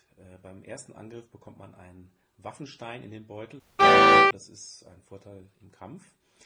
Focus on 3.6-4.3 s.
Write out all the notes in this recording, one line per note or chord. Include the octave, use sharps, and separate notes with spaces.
A2 E3 G3 B3 G4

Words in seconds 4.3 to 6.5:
Das ist ein Vorteil im Kampf.